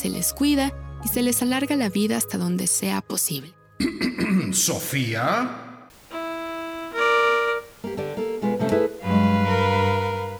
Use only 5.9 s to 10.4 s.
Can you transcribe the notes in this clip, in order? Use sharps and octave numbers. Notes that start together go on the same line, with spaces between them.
E4
A#4 D5
A#3 G4
D3 G4 D5
A#3 A4
B2 G#3 F4 B4
C3 F3 A3 C#4
A3 E4 G#4 A4 B4
G2 F#3 G#3 B4 F5
A#4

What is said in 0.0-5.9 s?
se les cuida y se les alarga la vida hasta donde sea posible. ¿Sofía?